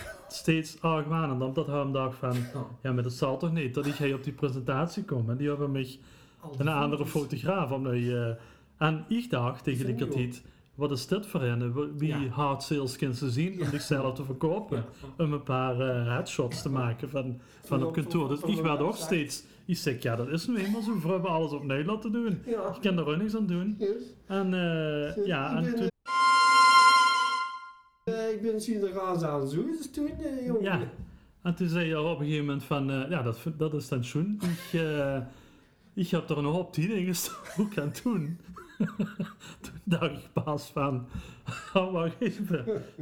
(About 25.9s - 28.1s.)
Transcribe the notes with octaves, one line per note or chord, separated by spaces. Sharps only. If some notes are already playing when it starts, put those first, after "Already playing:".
C6 F6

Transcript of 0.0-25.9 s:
steeds argwanend, omdat hij hem dacht van, ja, maar dat zal toch niet, dat ik hij op die presentatie kom. En die hebben mij een andere fotograaf om nu, eh, En ik dacht tegen de kritiek, wat is dit voor hen? Wie Ja. hard sales kunnen ze zien om Ja. zichzelf te verkopen? Ja. Om een paar eh, headshots te maken van, van op kantoor. Dus ik werd ook steeds, ik zeg, ja dat is nu eenmaal zo, we hebben alles op Nederland te doen. Ik kan er ook niks aan doen. Yes. En eh, ja, ik en ben, toen...